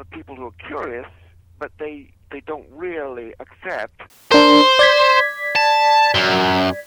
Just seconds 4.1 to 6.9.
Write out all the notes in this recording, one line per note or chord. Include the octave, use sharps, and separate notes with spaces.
D4 A#4 C5
D5 G#6 B6
A5
F#2